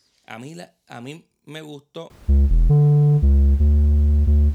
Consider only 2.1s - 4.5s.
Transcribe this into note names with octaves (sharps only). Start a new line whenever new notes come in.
C#2
E1
D3
C#2
D2
D2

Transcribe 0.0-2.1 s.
A mí, la- a mí me gustó,